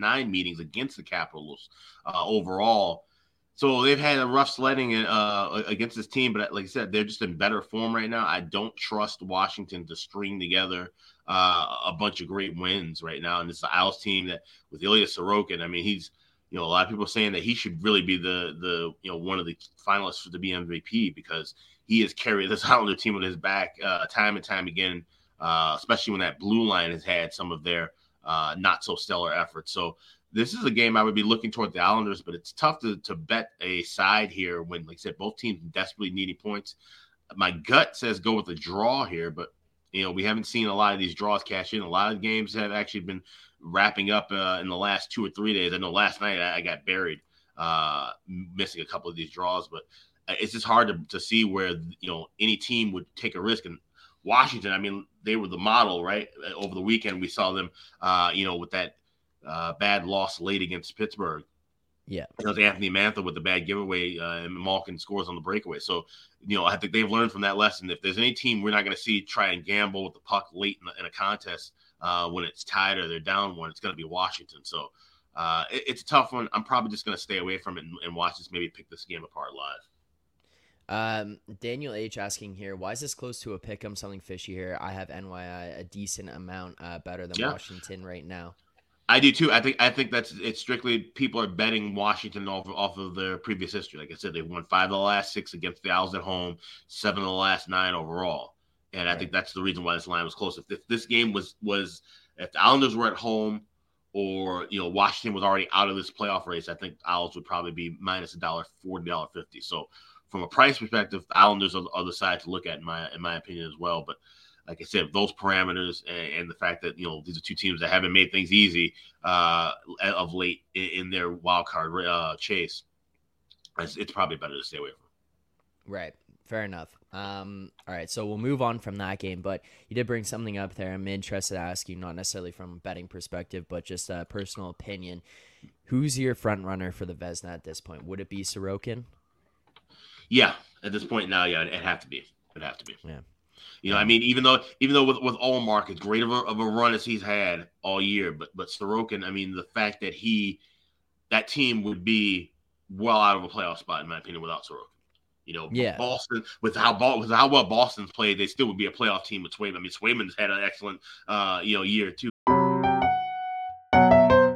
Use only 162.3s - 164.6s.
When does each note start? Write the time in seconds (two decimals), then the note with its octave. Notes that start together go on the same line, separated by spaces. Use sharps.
162.47 C3 F#3 B5
162.84 G5
163.02 F#5
163.93 B2 F#3 F#5
164.11 E5
164.30 C5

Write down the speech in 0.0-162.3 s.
nine meetings against the Capitals uh, overall. So they've had a rough sledding uh, against this team, but like I said, they're just in better form right now. I don't trust Washington to string together uh, a bunch of great wins right now. And it's the Isles team that with Ilya Sorokin, I mean, he's you know a lot of people saying that he should really be the the you know one of the finalists for the be MVP because he has carried this Islander team on his back uh, time and time again, uh, especially when that blue line has had some of their uh, not so stellar efforts. So this is a game I would be looking toward the Islanders, but it's tough to, to bet a side here when, like I said, both teams desperately needing points. My gut says go with a draw here, but you know we haven't seen a lot of these draws cash in. A lot of games have actually been wrapping up uh, in the last two or three days. I know last night I, I got buried, uh, missing a couple of these draws, but it's just hard to, to see where you know any team would take a risk. And Washington, I mean, they were the model, right? Over the weekend, we saw them, uh, you know, with that uh, bad loss late against Pittsburgh. Yeah, it was Anthony Mantha with the bad giveaway, uh, and Malkin scores on the breakaway. So, you know, I think they've learned from that lesson. If there's any team we're not going to see try and gamble with the puck late in, the, in a contest uh, when it's tied or they're down one, it's going to be Washington. So, uh, it, it's a tough one. I'm probably just going to stay away from it and, and watch this. Maybe pick this game apart live. Um, Daniel H asking here, why is this close to a pick? I'm something fishy here. I have NYI a decent amount uh, better than yeah. Washington right now. I do too. I think I think that's it's strictly people are betting Washington off off of their previous history. Like I said, they won five of the last six against the Isles at home, seven of the last nine overall, and I think that's the reason why this line was close. If, if this game was was if the Islanders were at home, or you know Washington was already out of this playoff race, I think Isles would probably be minus a dollar forty, dollar fifty. So from a price perspective, the Islanders are, the side to look at in my in my opinion as well. But like I said, those parameters and, and, the fact that you know these are two teams that haven't made things easy uh, of late in, in their wild card uh, chase, it's, it's, probably better to stay away from. Right. Fair enough. Um, all right, so we'll move on from that game, but you did bring something up there. I'm interested to ask you, not necessarily from a betting perspective, but just a personal opinion. Who's your front runner for the Vezina at this point? Would it be Sorokin? Yeah, at this point now, yeah, it'd have to be. It'd have to be. Yeah. You know, I mean, even though even though with with Ullmark, as great of a, of a run as he's had all year, but but Sorokin, I mean, the fact that he that team would be well out of a playoff spot in my opinion without Sorokin. You know, yeah. Boston with how with how well Boston's played, they still would be a playoff team with Swayman. I mean, Swayman's had an excellent uh, you know year too.